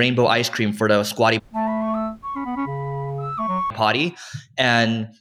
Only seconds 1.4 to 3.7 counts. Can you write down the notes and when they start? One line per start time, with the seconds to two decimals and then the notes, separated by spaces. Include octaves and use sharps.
1.54 A3 A5
1.67 B5
1.81 C#6
1.94 E6
2.23 C#6
2.36 C#4 B5
2.46 B3
2.57 C#4
2.67 C#3
3.18 E6
3.38 A3 C#6
3.48 F#3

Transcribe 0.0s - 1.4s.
rainbow ice cream for the Squatty